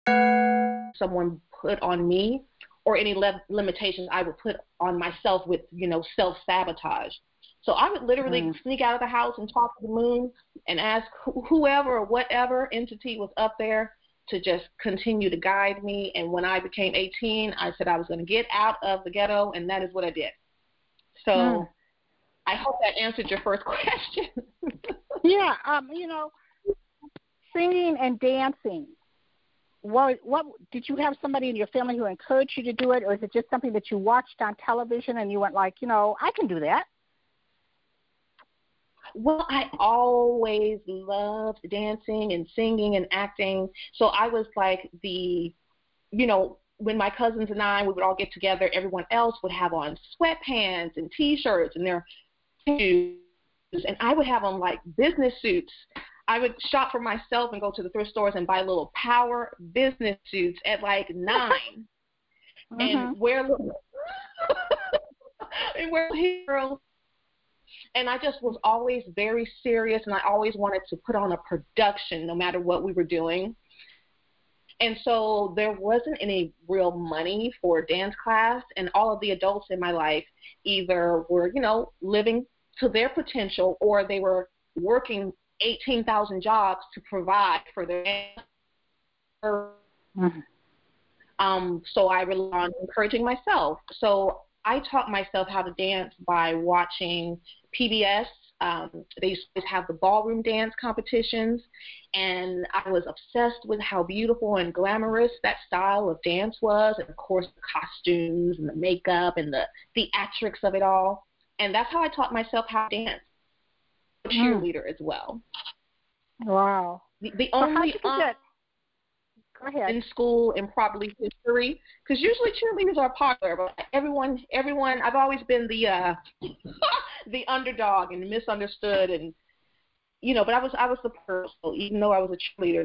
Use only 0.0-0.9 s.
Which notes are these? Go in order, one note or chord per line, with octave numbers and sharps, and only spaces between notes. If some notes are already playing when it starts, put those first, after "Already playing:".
A3 B4 F#5 F#6 G#6 C#7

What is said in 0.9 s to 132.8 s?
someone put on me or any le- limitations I would put on myself with, you know, self sabotage. So I would literally mm. sneak out of the house and talk to the moon and ask wh- whoever or whatever entity was up there to just continue to guide me. And when I became 18, I said I was going to get out of the ghetto, and that is what I did. So mm. I hope that answered your first question. yeah, um, you know, singing and dancing. What what did you have somebody in your family who encouraged you to do it or is it just something that you watched on television and you went like you know i can do that? Well i always loved dancing and singing and acting. So i was like the you know when my cousins and i we would all get together everyone else would have on sweatpants and t-shirts and their shoes and i would have on like business suits I would shop for myself and go to the thrift stores and buy little power business suits at like 9 mm-hmm. and wear little and wear heroes. And I just was always very serious, and I always wanted to put on a production no matter what we were doing. And so there wasn't any real money for dance class, and all of the adults in my life either were, you know, living to their potential or they were working 18,000 jobs to provide for their mm-hmm. um, so I rely on encouraging myself. So I taught myself how to dance by watching PBS. Um, they used to have the ballroom dance competitions, and I was obsessed with how beautiful and glamorous that style of dance was, and of course the costumes and the makeup and the theatrics of it all. And that's how I taught myself how to dance cheerleader mm. as well. Wow. The, the so only um, Go ahead. in school and probably history, because usually cheerleaders are popular, but everyone, everyone, I've always been the uh, the underdog and misunderstood, and you know, but I was I was the person. Even though I was a cheerleader,